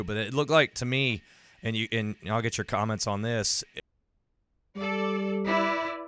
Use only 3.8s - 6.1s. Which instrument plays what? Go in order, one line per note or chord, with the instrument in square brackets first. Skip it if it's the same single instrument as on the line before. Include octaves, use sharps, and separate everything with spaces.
[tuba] G3 [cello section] A4 D5
[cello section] E4 B4 D5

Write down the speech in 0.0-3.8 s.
But it looked like to me and you and I'll get your comments on this.